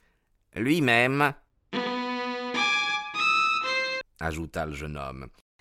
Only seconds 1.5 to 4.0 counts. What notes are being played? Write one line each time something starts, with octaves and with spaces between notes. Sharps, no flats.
B3
G#5 D6
D#6 E6
C5 C7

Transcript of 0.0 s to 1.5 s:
Lui-même,